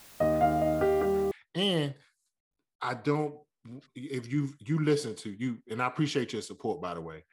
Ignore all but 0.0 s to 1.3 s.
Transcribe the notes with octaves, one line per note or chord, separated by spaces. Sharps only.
D#2 D#5
D#2 F5
D#4 D#5
D#2 G4
G3 G4